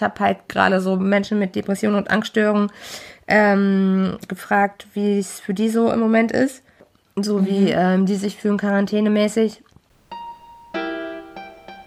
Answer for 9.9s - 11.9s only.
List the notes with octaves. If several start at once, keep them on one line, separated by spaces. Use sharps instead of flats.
A#5
E4 G4 A#4 G5
G5
G5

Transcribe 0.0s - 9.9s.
habe halt gerade so Menschen mit Depressionen und Angststörungen ähm, gefragt, wie es für die so im Moment ist. So wie ähm, die sich fühlen quarantänemäßig,